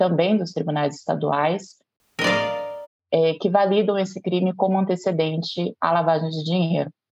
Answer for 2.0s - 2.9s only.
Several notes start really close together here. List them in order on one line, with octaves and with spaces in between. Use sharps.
A#4 D#5 D5 F5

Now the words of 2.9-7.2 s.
é, que validam esse crime como antecedente à lavagem de dinheiro.